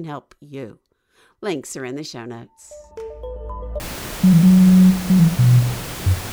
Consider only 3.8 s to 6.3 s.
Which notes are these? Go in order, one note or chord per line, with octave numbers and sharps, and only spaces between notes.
F#3
E3
F#3
F#3
E3
B2
F#2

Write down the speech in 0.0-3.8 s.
help you. Links are in the show notes.